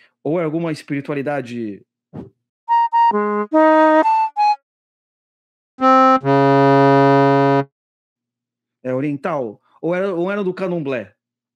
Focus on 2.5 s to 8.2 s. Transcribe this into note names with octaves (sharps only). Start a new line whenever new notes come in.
A#5
A#5
G#3
D#4
A5
G#5
C4
C#3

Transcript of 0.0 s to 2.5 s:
ou era alguma espiritualidade